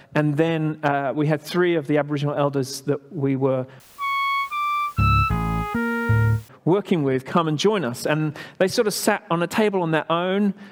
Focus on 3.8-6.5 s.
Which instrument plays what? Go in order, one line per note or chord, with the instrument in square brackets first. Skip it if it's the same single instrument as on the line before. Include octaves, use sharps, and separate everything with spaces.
[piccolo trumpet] C#6
D6
[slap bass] C#2 G#2 [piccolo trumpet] E6
[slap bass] A1 [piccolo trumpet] G#4
[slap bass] A#3 [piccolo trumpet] A#4
[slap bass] D2 A2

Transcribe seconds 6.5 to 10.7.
working with come and join us. And they sort of sat on a table on their own